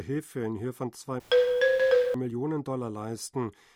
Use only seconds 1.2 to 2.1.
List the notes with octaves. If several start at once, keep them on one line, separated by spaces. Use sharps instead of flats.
B4
C5
C5
B4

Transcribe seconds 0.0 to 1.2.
Hilfe in Höhe von zwei